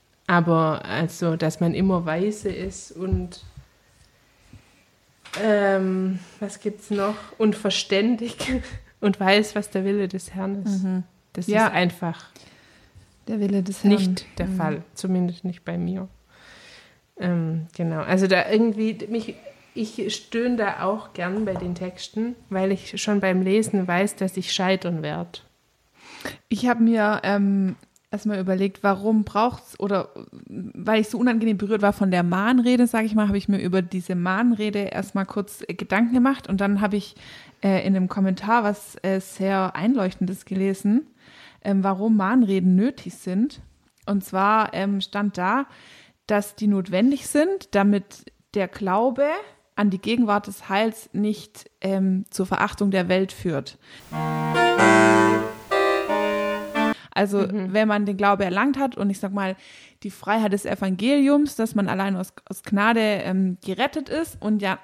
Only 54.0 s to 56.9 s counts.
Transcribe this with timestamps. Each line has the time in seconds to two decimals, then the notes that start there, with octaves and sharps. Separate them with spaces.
54.12 D#3 A#3
54.55 F4 A#4
54.78 A2 G3
55.71 E4 F4 G4 C5 D5 D#5
56.09 G#3 D#4 D5
56.75 A3 D4